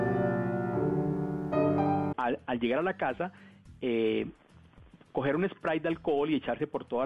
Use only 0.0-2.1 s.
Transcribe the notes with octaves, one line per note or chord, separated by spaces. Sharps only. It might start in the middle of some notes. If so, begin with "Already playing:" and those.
Already playing: C2 A#2 F#3 D5
D#2 D3 F#3
G2 D3 F#3 D#5
G5